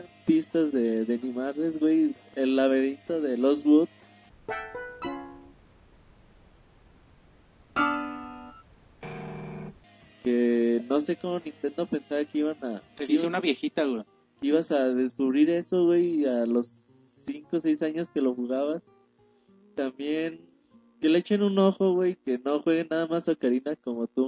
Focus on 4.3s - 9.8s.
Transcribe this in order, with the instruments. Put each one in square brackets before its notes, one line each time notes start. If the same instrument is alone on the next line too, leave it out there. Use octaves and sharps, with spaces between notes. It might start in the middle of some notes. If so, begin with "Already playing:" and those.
[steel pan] A4 E5 F#5 G5
B4
C#4 F4 B5 E6
[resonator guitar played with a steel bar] B3 D4 A5 [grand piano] E6 F6
[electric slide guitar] D#3 G3 A3 F#4 A#4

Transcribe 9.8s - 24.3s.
que no sé cómo Nintendo pensaba que iban a, Te dice una viejita, güey. ibas a descubrir eso, güey, a los 5 o 6 años que lo jugabas. También que le echen un ojo, güey, que no jueguen nada más Ocarina como tú,